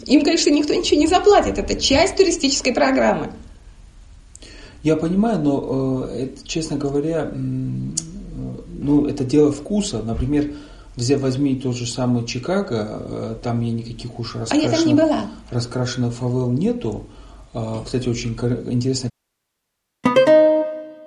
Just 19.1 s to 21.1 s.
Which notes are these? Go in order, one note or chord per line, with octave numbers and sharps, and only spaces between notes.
B3
C5
D#4